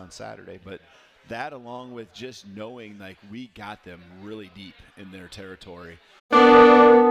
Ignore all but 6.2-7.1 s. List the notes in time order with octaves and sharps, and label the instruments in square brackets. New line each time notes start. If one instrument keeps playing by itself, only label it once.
[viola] B3 [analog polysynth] D4 [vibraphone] A#4 A5